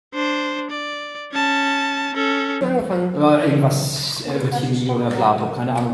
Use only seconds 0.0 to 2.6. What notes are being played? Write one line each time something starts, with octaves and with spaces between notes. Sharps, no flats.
D4 C5
D5
C#4 A5
C#4 A4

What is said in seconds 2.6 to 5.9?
schon angefangen. Aber irgendwas äh, mit Chemie oder Blablabla, keine Ahnung.